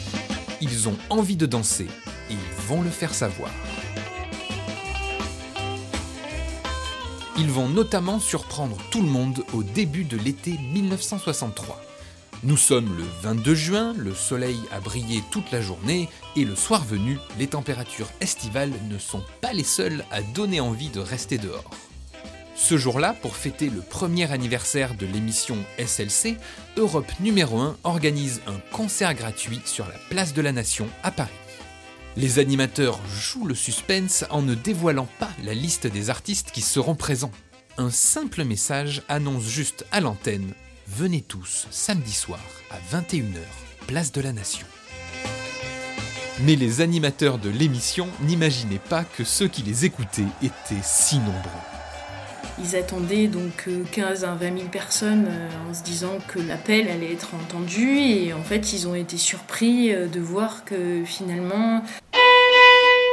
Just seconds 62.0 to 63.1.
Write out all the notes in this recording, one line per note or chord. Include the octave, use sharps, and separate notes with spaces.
B4
B4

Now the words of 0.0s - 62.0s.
Ils ont envie de danser et vont le faire savoir. Ils vont notamment surprendre tout le monde au début de l'été 1963. Nous sommes le 22 juin, le soleil a brillé toute la journée et le soir venu, les températures estivales ne sont pas les seules à donner envie de rester dehors. Ce jour-là, pour fêter le premier anniversaire de l'émission SLC, Europe numéro 1 organise un concert gratuit sur la place de la Nation à Paris. Les animateurs jouent le suspense en ne dévoilant pas la liste des artistes qui seront présents. Un simple message annonce juste à l'antenne Venez tous samedi soir à 21h, place de la Nation. Mais les animateurs de l'émission n'imaginaient pas que ceux qui les écoutaient étaient si nombreux. Ils attendaient donc 15 à 20 000 personnes euh, en se disant que l'appel allait être entendu et en fait ils ont été surpris euh, de voir que finalement